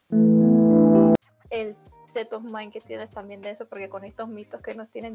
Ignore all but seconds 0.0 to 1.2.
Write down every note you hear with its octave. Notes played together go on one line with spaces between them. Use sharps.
E3 A3
B3
D4
G4